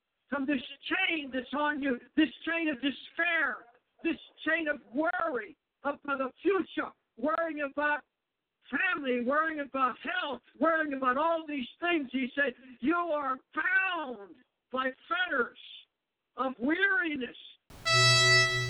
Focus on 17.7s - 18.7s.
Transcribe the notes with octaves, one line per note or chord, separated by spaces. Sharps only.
B2 E5